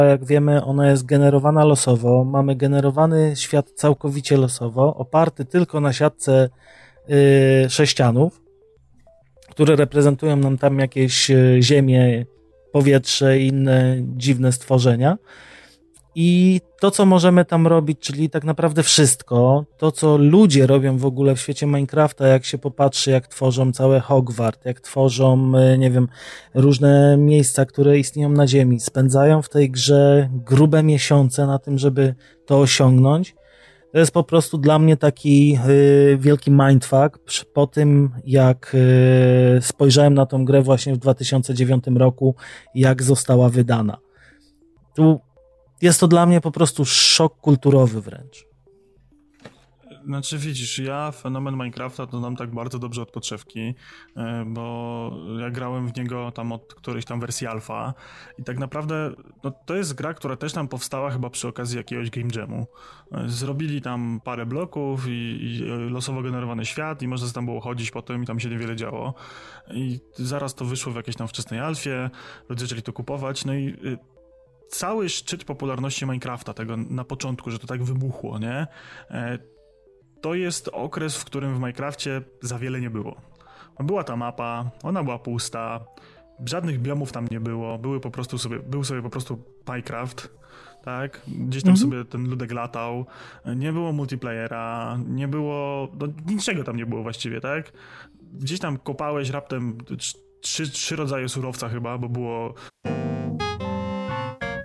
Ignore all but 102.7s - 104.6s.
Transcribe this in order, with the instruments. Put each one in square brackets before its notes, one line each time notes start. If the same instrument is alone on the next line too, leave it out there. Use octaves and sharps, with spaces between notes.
[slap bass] G#2 F#3 G#3 [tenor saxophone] C3 [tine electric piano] D#3 A#3 B3
[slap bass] F2 A2 [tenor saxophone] G#4
[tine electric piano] G3 A5 [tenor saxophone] C4
[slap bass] A2 C3 B3 [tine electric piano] A5 C#6 F#6
[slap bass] F#1 B1 E2 [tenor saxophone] A#3 [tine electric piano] C#5 G#6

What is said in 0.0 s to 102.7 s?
Jak wiemy, ona jest generowana losowo. Mamy generowany świat całkowicie losowo, oparty tylko na siatce yy, sześcianów, które reprezentują nam tam jakieś yy, ziemię, powietrze i inne dziwne stworzenia. I to, co możemy tam robić, czyli tak naprawdę wszystko, to, co ludzie robią w ogóle w świecie Minecrafta, jak się popatrzy, jak tworzą całe Hogwart, jak tworzą, e, nie wiem, różne miejsca, które istnieją na Ziemi, spędzają w tej grze grube miesiące na tym, żeby to osiągnąć. To jest po prostu dla mnie taki y, wielki mindfuck po tym, jak y, spojrzałem na tą grę właśnie w 2009 roku, jak została wydana. Tu jest to dla mnie po prostu szok kulturowy wręcz. Znaczy widzisz, ja fenomen Minecrafta to znam tak bardzo dobrze od podszewki, e, bo ja grałem w niego tam od którejś tam wersji alfa i tak naprawdę no, to jest gra, która też tam powstała chyba przy okazji jakiegoś game jamu. E, zrobili tam parę bloków i, i losowo generowany świat i można tam było chodzić potem i tam się niewiele działo. I zaraz to wyszło w jakiejś tam wczesnej alfie, ludzie zaczęli to kupować, no i cały szczyt popularności Minecrafta, tego na początku, że to tak wybuchło, nie? E, to jest okres, w którym w Minecrafcie za wiele nie było. Była ta mapa, ona była pusta, żadnych biomów tam nie było, były po prostu sobie, był sobie po prostu Minecraft, tak? Gdzieś tam mhm. sobie ten ludek latał, nie było multiplayera, nie było, no, niczego tam nie było właściwie, tak? Gdzieś tam kopałeś raptem trzy, trzy rodzaje surowca chyba, bo było